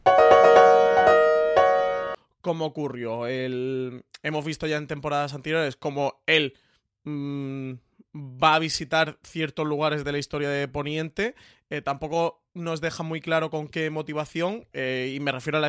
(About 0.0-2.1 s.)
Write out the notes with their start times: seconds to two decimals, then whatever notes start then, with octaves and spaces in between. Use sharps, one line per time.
0.06 C#5 F#5
0.18 A#4 D#5
0.31 C#5 F#5
0.44 A#4 D#5
0.56 C#5 F#5
0.97 F#5
1.07 A#4 D#5
1.56 C#5 F#5